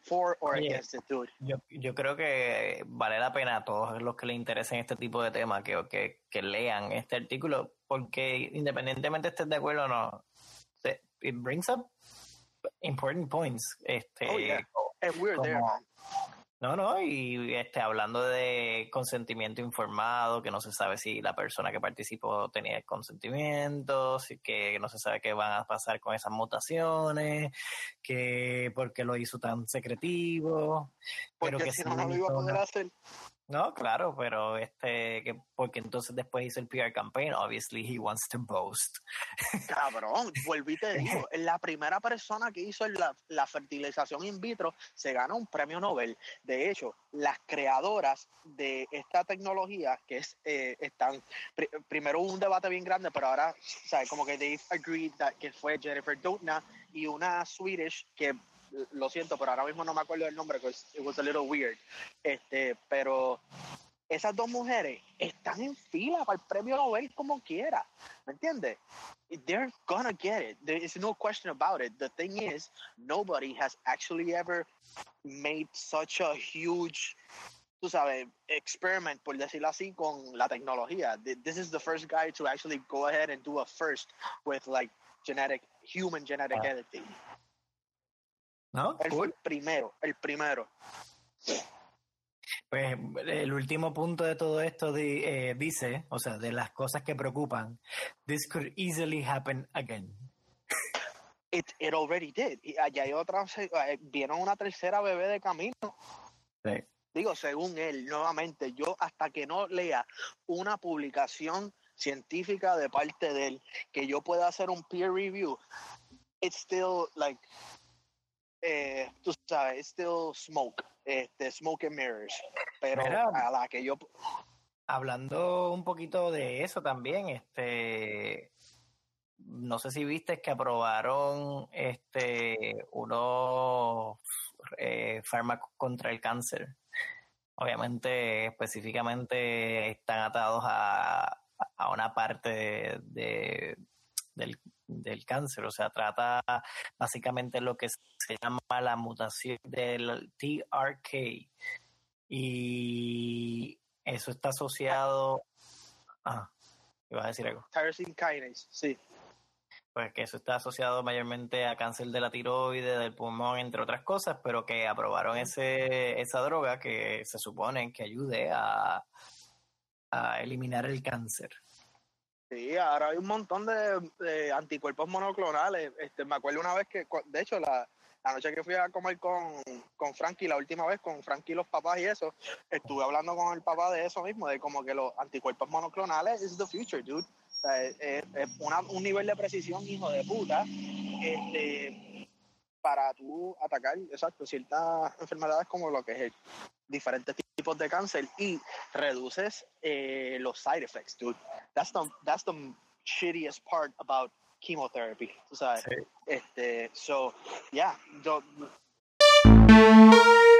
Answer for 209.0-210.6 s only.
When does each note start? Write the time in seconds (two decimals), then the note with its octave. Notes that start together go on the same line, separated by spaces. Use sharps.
209.20 D5
209.45 A1
209.68 A3
210.12 A#4